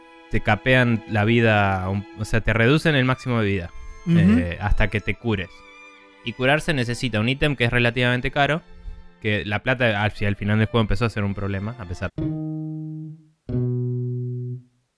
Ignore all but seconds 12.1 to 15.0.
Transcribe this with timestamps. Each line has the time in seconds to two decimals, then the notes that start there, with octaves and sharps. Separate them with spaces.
12.18 D#3
13.49 B2